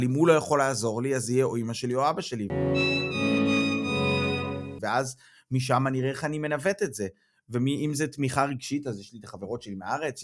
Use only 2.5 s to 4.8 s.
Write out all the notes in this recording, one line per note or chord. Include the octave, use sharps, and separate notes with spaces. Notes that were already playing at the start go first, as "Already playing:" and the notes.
Already playing: E2 C#3 F#3 C#4
E6
G#2 E3 A3 C#4 D#6
D#6
F#2 C#3 G#3 B3 D#6